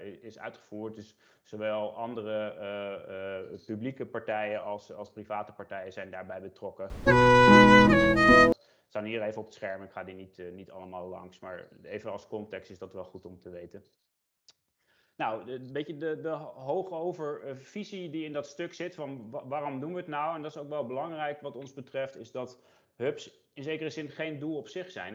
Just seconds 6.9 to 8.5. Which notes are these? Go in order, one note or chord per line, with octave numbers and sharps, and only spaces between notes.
B2 B4 C#5
G#3 D#4
E3 C#5 D#5
D#5
B3 E4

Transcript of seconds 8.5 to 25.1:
Ze staan hier even op het scherm, ik ga die niet, niet allemaal langs, maar even als context is dat wel goed om te weten. Nou, een beetje de, de hoogover visie die in dat stuk zit van waarom doen we het nou? En dat is ook wel belangrijk wat ons betreft, is dat hubs in zekere zin geen doel op zich zijn.